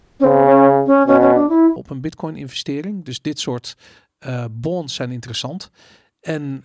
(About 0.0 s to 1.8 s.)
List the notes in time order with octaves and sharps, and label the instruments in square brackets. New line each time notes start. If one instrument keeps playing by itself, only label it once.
[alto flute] C#4
[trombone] C#3 [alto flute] C4
[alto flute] C#4
C#4
[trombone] B2 [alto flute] C#4
[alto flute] C#4
D4
E4